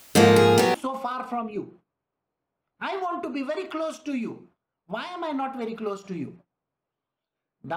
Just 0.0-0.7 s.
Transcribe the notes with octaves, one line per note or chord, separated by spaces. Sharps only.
G#2 F3 A#3 A4
G#4
F#3 B3 G4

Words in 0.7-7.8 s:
so far from you. I want to be very close to you. Why am I not very close to you? The